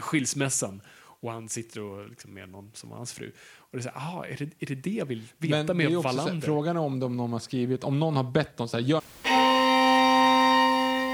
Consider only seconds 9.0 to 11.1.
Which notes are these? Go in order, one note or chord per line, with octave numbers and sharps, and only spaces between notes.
C4 A#5